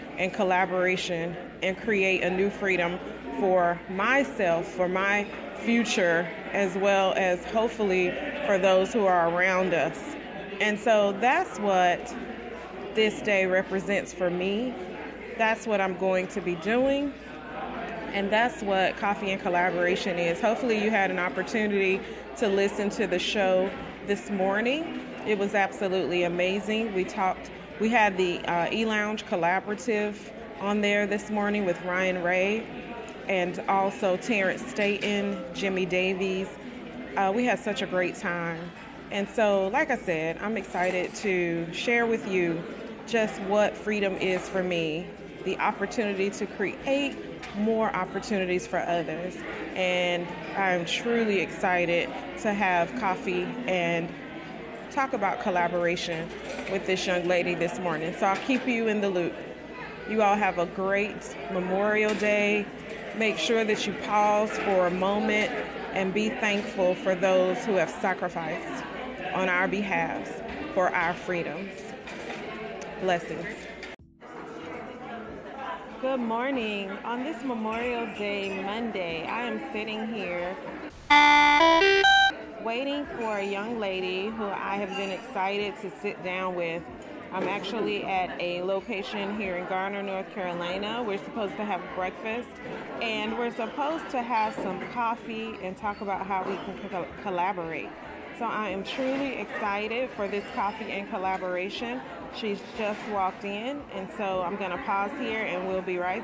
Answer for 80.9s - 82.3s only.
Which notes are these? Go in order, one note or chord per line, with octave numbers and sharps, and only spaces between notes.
D4
E4
G4
G5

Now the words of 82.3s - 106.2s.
waiting for a young lady who I have been excited to sit down with. I'm actually at a location here in Garner, North Carolina. We're supposed to have breakfast and we're supposed to have some coffee and talk about how we can co- collaborate. So I am truly excited for this coffee and collaboration. She's just walked in, and so I'm going to pause here and we'll be right